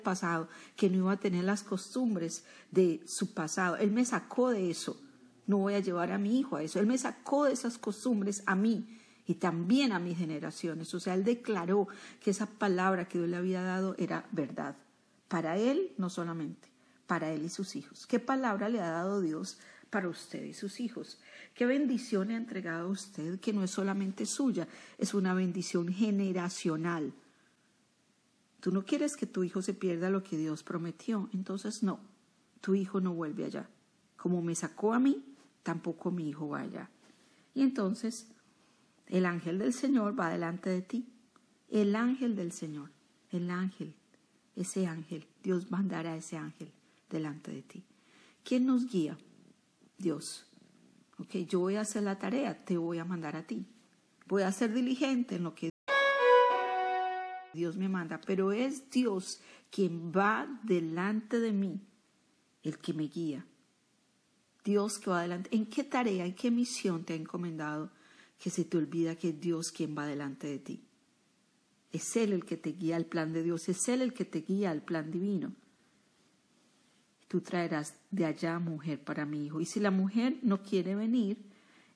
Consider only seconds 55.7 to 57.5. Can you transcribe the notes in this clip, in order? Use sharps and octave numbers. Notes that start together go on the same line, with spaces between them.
C#5
B4
F#4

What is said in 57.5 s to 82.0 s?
Dios me manda, pero es Dios quien va delante de mí, el que me guía. Dios que va adelante. ¿En qué tarea, en qué misión te ha encomendado que se te olvida que es Dios quien va delante de ti? Es Él el que te guía al plan de Dios, es Él el que te guía al plan divino. Tú traerás de allá mujer para mi hijo. Y si la mujer no quiere venir,